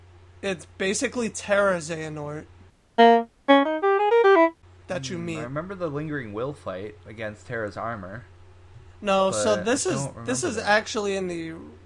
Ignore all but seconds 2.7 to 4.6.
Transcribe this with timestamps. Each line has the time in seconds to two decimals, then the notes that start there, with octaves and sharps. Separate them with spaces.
2.99 A#3
3.49 C#4
3.65 D#4
3.82 G4
3.99 G#4
4.11 A#4
4.24 G4
4.36 E4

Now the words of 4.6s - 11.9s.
that you Hmm, meet. I remember the lingering will fight against Terra's armor. No, so this is this is that. actually in the